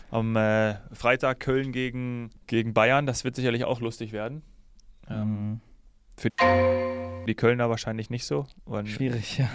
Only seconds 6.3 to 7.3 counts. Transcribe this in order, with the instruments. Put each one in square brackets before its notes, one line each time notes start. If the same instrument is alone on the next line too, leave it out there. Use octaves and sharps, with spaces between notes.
[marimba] F#2 B3 C5 F5 C6 A#6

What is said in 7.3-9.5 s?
die Kölner wahrscheinlich nicht so. Schwierig, ja.